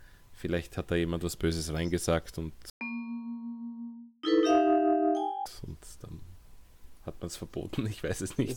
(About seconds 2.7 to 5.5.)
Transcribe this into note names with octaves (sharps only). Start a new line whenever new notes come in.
A#3
D#4 E4 A4 B4
D#4 G4 E5 F5 D#6
G5 G#5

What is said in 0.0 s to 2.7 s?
vielleicht hat da jemand was Böses reingesagt und,